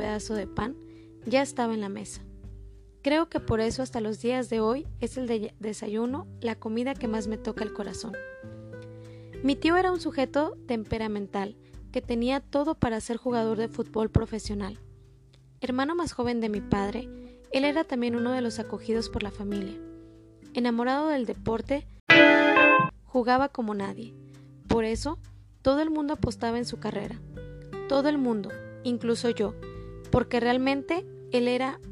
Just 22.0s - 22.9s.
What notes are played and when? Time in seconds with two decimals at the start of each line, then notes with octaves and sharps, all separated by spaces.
22.10 D4 E4 G#4 B4
22.56 C5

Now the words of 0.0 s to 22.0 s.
pedazo de pan, ya estaba en la mesa. Creo que por eso hasta los días de hoy es el desayuno la comida que más me toca el corazón. Mi tío era un sujeto temperamental, que tenía todo para ser jugador de fútbol profesional. Hermano más joven de mi padre, él era también uno de los acogidos por la familia. Enamorado del deporte,